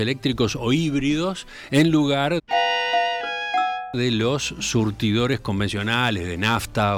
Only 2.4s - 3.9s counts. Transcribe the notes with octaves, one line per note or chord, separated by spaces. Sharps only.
B4 F5 G5 A#5
F5
B4 G#5
F#5 E6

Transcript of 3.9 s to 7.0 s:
de los surtidores convencionales de nafta